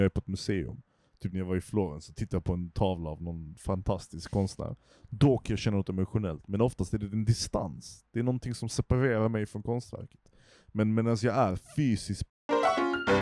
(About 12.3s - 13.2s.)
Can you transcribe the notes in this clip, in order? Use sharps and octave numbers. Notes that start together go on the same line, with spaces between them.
D4 A#4 C5
E5 F#5 C#6
C#4 F4
F6
C2 G2 B4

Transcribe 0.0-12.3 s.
är på ett museum, typ när jag var i Florens och tittade på en tavla av någon fantastisk konstnär. Då kan jag känna något emotionellt, men oftast är det en distans. Det är någonting som separerar mig från konstverket. Men medan jag är fysiskt